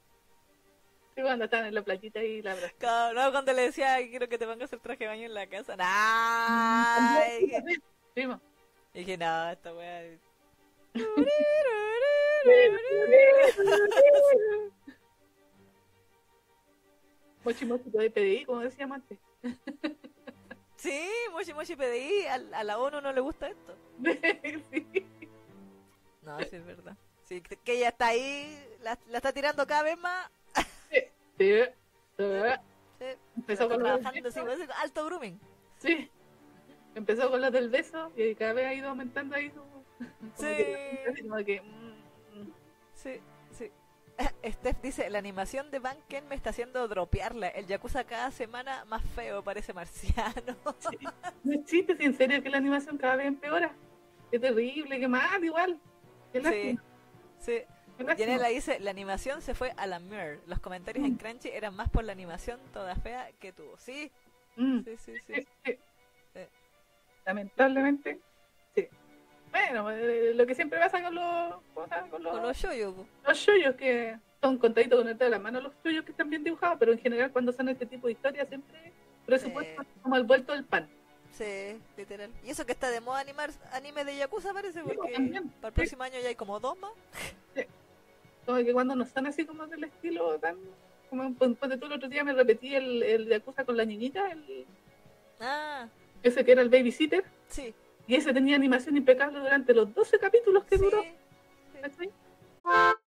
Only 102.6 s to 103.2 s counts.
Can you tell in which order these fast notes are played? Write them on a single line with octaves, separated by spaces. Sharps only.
F4 C5 A4